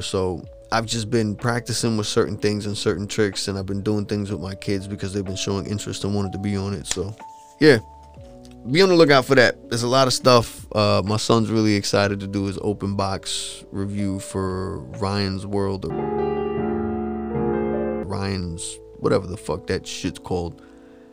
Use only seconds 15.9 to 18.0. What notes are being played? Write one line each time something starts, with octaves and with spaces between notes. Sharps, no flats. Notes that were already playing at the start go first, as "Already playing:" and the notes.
Already playing: D2 D3 F3 G4
G#4
G4
G4
D2 D3 F3
A#4
D2 D3 F3 G#4
C5
D5
C5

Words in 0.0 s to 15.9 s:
So I've just been practicing with certain things and certain tricks, and I've been doing things with my kids because they've been showing interest and wanted to be on it. So, yeah, be on the lookout for that. There's a lot of stuff. Uh, my son's really excited to do his open box review for Ryan's World or